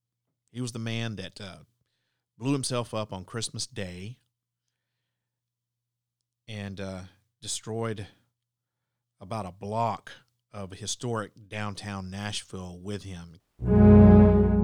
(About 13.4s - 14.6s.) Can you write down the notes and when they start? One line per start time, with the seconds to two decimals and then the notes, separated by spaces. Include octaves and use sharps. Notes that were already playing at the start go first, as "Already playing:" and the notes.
13.63 B1 F#2 F#3 G#3